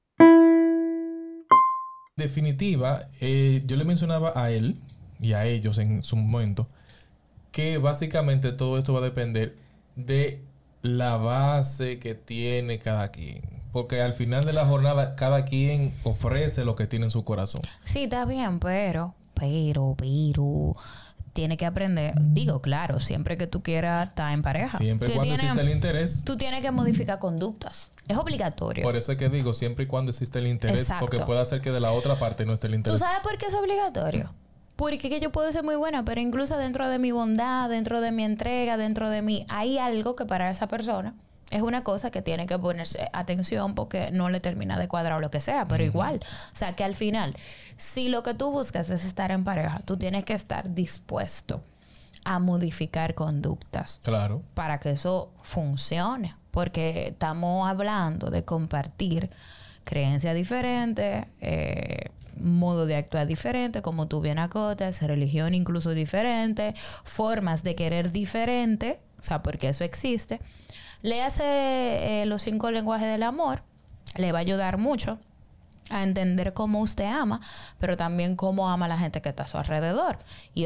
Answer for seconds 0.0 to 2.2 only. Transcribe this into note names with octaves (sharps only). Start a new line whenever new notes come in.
E4
C6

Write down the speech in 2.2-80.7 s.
definitiva, eh, yo le mencionaba a él y a ellos en su momento que básicamente todo esto va a depender de la base que tiene cada quien. Porque al final de la jornada, cada quien ofrece lo que tiene en su corazón. Sí, está bien, pero, pero, pero tiene que aprender. Digo, claro, siempre que tú quieras estar en pareja. Siempre y cuando existe el interés. Tú tienes que modificar conductas. Es obligatorio. Por eso es que digo, siempre y cuando existe el interés, porque puede hacer que de la otra parte no esté el interés. ¿Tú sabes por qué es obligatorio? Porque que yo puedo ser muy buena, pero incluso dentro de mi bondad, dentro de mi entrega, dentro de mí, hay algo que para esa persona es una cosa que tiene que ponerse atención porque no le termina de cuadrar o lo que sea, pero igual. O sea, que al final, si lo que tú buscas es estar en pareja, tú tienes que estar dispuesto a modificar conductas. Claro. Para que eso funcione. Porque estamos hablando de compartir creencias diferentes, eh, modo de actuar diferente, como tú bien acotas, religión incluso diferente, formas de querer diferente, o sea, porque eso existe. Léase eh, los cinco lenguajes del amor, le va a ayudar mucho a entender cómo usted ama, pero también cómo ama la gente que está a su alrededor. Y